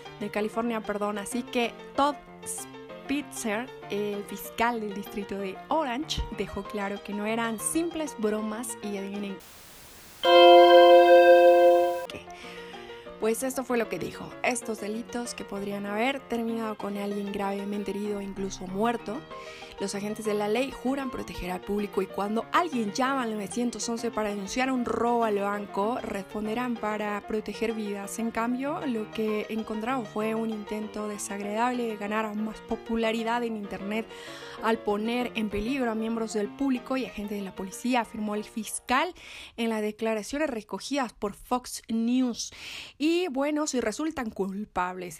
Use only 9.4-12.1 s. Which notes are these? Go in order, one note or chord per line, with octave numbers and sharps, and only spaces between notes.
F4 C5 F5 B5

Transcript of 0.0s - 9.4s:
de California, perdón, así que Todd Spitzer, el fiscal del distrito de Orange, dejó claro que no eran simples bromas y adivinen